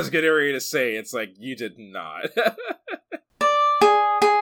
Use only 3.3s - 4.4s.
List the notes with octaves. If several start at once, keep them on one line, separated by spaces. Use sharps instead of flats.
D5
G#4
G#4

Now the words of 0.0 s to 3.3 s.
was getting ready to say, it's like, you did not.